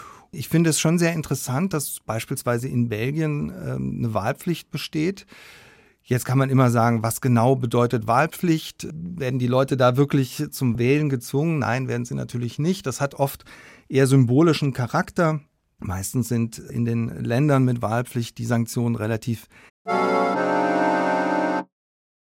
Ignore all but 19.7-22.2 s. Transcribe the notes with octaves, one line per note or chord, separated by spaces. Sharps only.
B2 F#3 G3 C#4 A4 F5
C#3 F#3 C4 D4 D#4